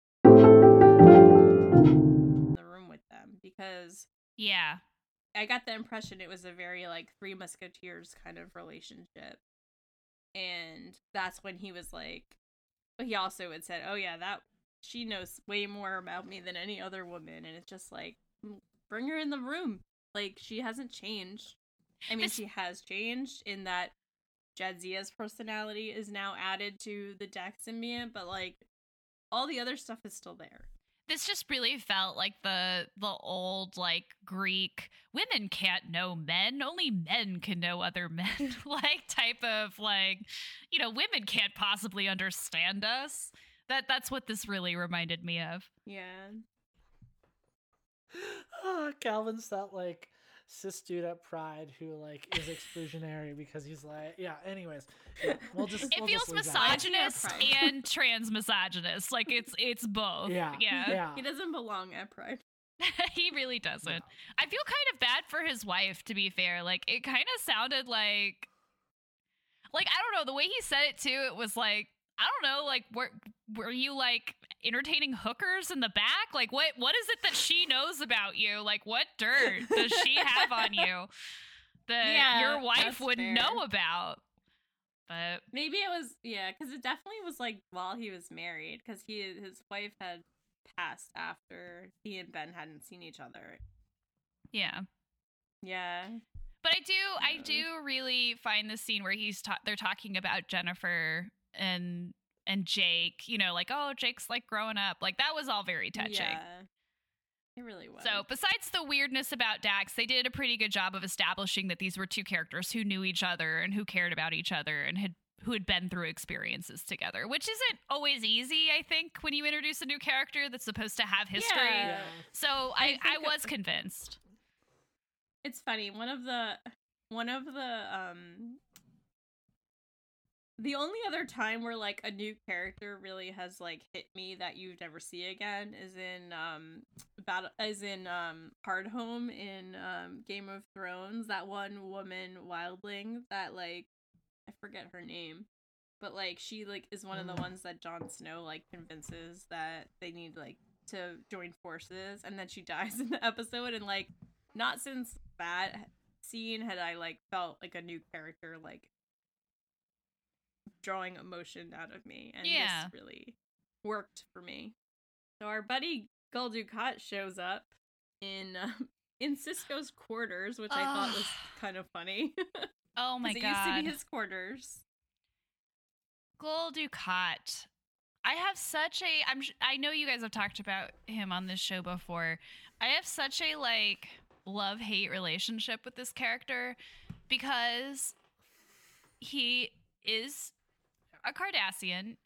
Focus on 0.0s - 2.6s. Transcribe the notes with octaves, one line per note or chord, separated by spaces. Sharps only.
A2 A3 C4 G4
A4
G4
G4
G2 F3 A3 G4
F4
G4
G4
A4
D2 C3 D#3 F4